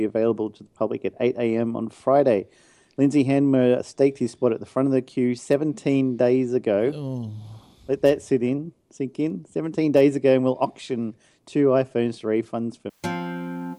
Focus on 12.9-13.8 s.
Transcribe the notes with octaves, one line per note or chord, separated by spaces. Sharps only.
F3 C4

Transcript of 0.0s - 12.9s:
available to the public at 8 a.m. on Friday. Lindsay Hanmer staked his spot at the front of the queue 17 days ago. Oh, Let that sit in, sink in. 17 days ago, and we'll auction two iPhones for refunds for